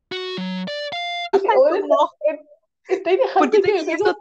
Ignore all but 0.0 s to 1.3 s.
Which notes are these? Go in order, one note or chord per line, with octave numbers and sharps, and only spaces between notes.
F#4
F#3
D5
F5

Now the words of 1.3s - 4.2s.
Dije, "Oye, Como, Estoy dejando ¿Por qué que me eso?